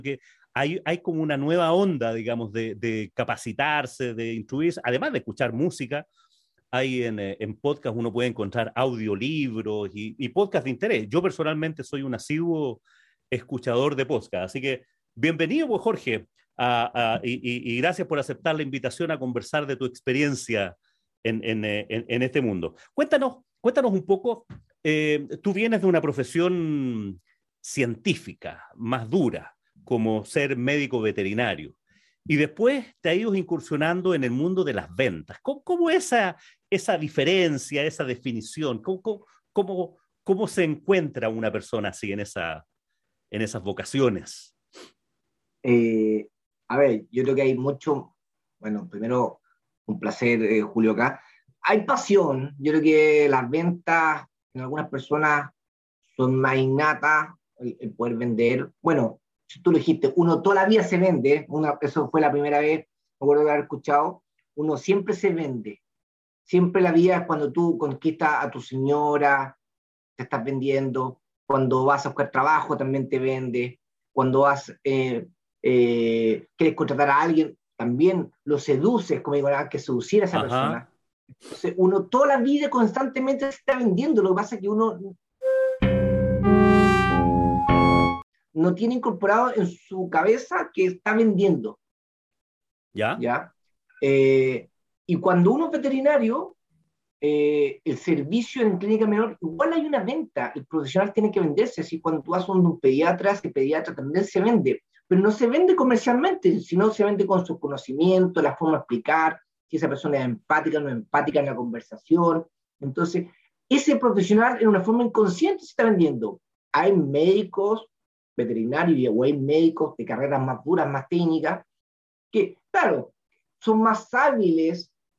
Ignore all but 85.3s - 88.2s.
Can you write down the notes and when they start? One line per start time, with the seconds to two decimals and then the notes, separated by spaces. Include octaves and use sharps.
85.43 C5
85.82 B1 F#2 G3 C5
86.46 G#3 F#4 G4
87.10 F2 G#5
87.68 A1 F2 C3 C#6